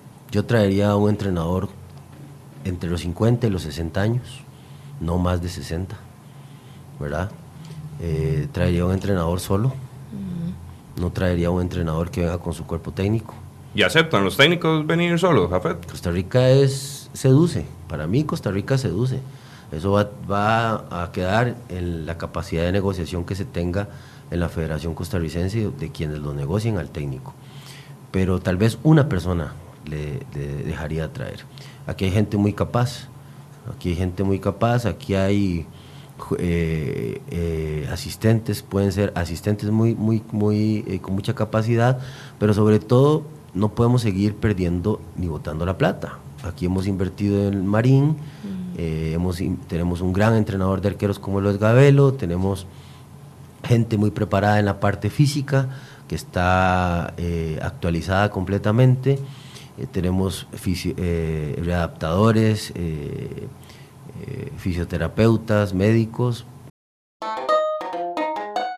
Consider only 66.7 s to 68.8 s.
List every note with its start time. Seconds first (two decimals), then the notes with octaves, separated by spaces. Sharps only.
67.22 A3
67.37 C3
67.49 D#5
67.81 F#3
67.93 F3
68.17 D#4
68.36 G#3
68.56 F#5